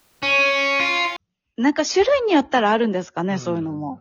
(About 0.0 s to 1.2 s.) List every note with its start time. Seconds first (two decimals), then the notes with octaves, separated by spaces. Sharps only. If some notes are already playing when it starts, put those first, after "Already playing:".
0.23 C#4
0.80 F4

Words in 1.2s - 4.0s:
なんか種類によったらあるんですかね、んそういうのも。